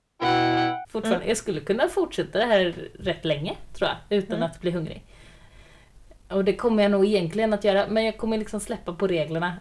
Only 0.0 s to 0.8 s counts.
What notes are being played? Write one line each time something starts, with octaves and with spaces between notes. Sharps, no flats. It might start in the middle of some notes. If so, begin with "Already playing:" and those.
B2 E4 F#5 G5